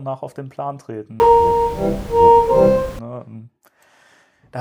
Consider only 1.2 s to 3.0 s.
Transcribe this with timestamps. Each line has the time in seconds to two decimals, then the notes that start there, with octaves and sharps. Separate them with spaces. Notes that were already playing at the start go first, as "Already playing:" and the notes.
Already playing: A#4
1.34 F2
1.72 C3 E3 G3
2.11 F2 A#4
2.45 A#4
2.49 C3 E3 G3 C5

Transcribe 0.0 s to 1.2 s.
nach auf den Plan treten.